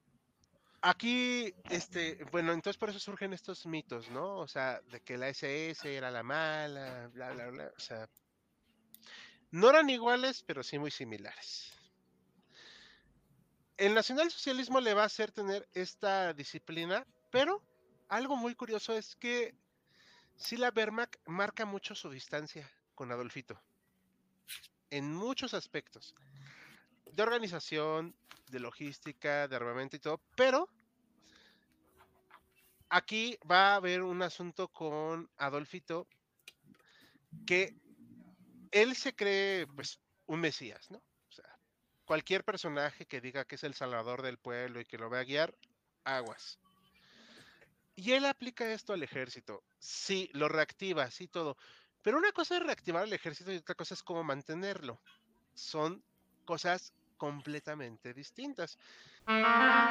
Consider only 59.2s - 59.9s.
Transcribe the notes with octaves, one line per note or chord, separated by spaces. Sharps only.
A3
A#3
C4
A#3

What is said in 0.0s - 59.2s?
Aquí, este, bueno, entonces por eso surgen estos mitos, ¿no? O sea, de que la SS era la mala, bla, bla, bla. O sea, no eran iguales, pero sí muy similares. El nacionalsocialismo le va a hacer tener esta disciplina, pero algo muy curioso es que sí la Wehrmacht marca mucho su distancia con Adolfito. En muchos aspectos de organización, de logística, de armamento y todo, pero aquí va a haber un asunto con Adolfito que él se cree pues un mesías, ¿no? Cualquier personaje que diga que es el salvador del pueblo y que lo va a guiar, aguas. Y él aplica esto al ejército. Sí, lo reactiva, sí, todo. Pero una cosa es reactivar al ejército y otra cosa es cómo mantenerlo. Son cosas completamente distintas.